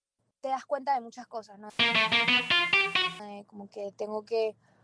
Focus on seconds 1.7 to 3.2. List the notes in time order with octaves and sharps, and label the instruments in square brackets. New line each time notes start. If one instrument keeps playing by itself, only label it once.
[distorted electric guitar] A#3
A3
A#3
B3
F4
G4
F#4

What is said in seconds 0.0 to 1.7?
te das cuenta de muchas cosas, ¿no?